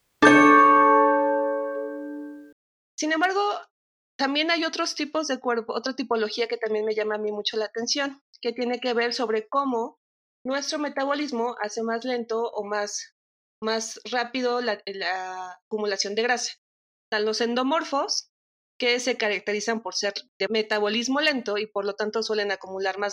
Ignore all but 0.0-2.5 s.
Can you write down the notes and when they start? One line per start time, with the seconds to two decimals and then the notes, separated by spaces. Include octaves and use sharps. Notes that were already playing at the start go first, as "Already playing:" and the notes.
0.22 D4 A4 C#5 G6